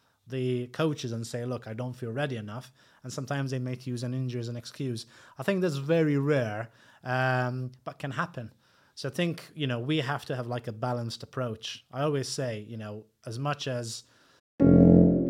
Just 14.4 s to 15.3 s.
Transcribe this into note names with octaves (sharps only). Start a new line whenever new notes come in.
F1 C#4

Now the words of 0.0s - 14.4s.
the coaches and say, look, I don't feel ready enough. And sometimes they may use an injury as an excuse. I think that's very rare, um, but can happen. So I think, you know, we have to have like a balanced approach. I always say, you know, as much as